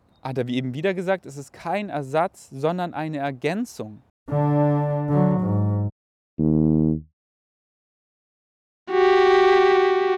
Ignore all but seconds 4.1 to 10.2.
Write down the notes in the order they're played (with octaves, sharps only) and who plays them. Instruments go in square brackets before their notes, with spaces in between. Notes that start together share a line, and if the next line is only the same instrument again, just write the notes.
[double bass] D3 D4
D3 F#3
G#2
[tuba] D#2
[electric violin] F#4 G4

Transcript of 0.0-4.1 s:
hat er wie eben wieder gesagt, es ist kein Ersatz, sondern eine Ergänzung.